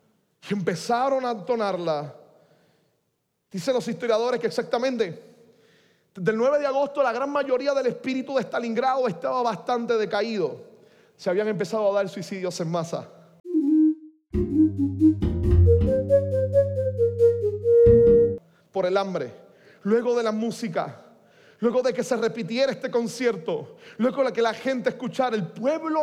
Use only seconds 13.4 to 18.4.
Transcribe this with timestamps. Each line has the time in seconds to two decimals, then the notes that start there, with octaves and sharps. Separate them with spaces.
13.45 F4
13.54 D#4
13.61 C#4
13.68 D#4
14.33 G2 F4
14.50 C#4
14.55 D#4
14.77 C#4
15.00 D#4
15.21 F2 F4
15.43 G2 F4
15.51 F2
15.66 A#4
15.81 G2
15.87 C5
16.09 C#5
16.32 C5
16.53 C#5
16.76 C5
16.98 A#4
17.19 A#4
17.42 G#4
17.63 A#4
17.86 A#2
18.07 G2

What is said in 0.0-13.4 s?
Y empezaron a entonarla. Dicen los historiadores que exactamente del 9 de agosto la gran mayoría del espíritu de Stalingrado estaba bastante decaído. Se habían empezado a dar suicidios en masa